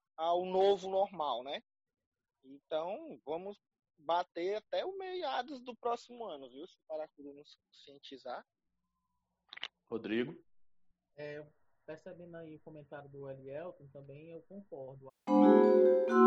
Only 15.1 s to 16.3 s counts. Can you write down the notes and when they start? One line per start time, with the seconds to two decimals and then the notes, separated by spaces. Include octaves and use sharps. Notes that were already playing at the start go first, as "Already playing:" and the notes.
15.27 G#3 B3 D4 C5 F#5 B5
15.41 A3 E4 F#4 G#4
15.64 F#4 C5
15.85 G4
16.08 A#3 E4 F#4 F#5 C6 E6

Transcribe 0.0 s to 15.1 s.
ao novo normal, né? Então, vamos bater até o meados do próximo ano, viu? Se Paracuru nos conscientizar. Rodrigo? É, percebendo aí o comentário do Elielton, também eu concordo.